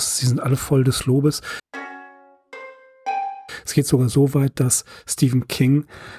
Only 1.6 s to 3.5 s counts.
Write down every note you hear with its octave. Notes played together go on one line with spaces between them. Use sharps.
C#4 F#4
C5
G5 G#5